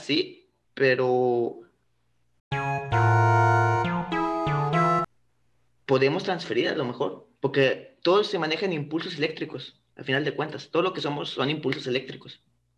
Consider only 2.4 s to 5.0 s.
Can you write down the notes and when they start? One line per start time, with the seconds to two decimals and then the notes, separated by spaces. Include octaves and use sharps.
2.52 C#3 G#5
2.92 A2 F4 A#4 F#5
3.84 F3
4.12 E4 G#4
4.47 D3
4.73 E3 F4 E5